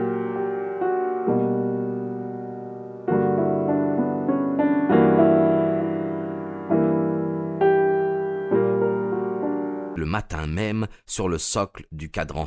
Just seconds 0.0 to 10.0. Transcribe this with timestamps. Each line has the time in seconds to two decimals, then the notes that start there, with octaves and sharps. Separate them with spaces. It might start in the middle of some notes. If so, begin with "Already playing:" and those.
Already playing: A#2 F#3 A#3 G4
0.36 G4
0.81 F#4
1.26 B2 G3 A#3
3.08 G2 D3 A#3 F#4
3.38 E4
3.68 D4
3.98 B3
4.28 C#4
4.59 D4
4.89 G2 E3 A#3 F#4
5.19 E4
5.80 E4
6.70 G2 E3 A#3 E4
7.61 G4
8.51 A#2 G3 A#3
8.82 A#4
9.12 F#4
9.42 D4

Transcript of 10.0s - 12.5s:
le matin même sur le socle du cadran